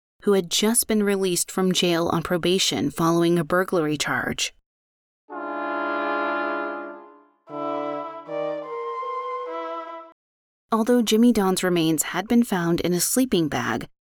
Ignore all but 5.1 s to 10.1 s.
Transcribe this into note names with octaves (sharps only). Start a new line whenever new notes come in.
G#3 C#4 D4 E4 F4 G#4
D3 E4
D#3 D5
A#4 C6
B4
E4